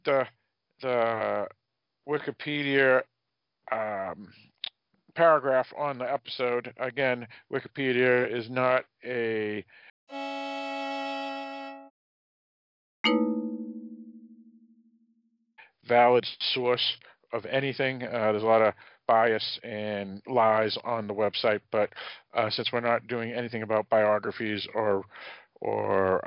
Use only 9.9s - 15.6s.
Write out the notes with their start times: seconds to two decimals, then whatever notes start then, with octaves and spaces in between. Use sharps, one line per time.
10.11 C#4 E5
13.04 A3 A#3 D#4 E4 B4 C#5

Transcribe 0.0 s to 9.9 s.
the, the Wikipedia um, paragraph on the episode. Again, Wikipedia is not a